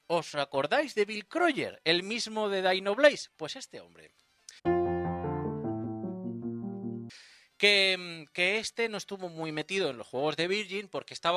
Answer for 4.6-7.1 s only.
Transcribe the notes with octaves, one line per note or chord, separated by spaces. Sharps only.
F2 F4
F2
F2
D3
A3
A2
A2
F#3
A#2
A#2
G3
A#2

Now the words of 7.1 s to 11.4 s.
Que, mm, que este no estuvo muy metido en los juegos de Virgin porque estaba